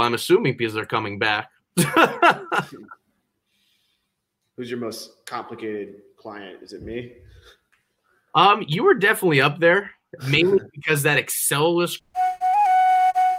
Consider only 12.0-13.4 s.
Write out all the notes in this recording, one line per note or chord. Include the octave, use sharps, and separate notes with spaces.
F#5
F#5
G#5
F#5
F#5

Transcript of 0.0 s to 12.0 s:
I'm assuming, because they're coming back. Who's your most complicated client? Is it me? um, you were definitely up there, mainly because that AccelerList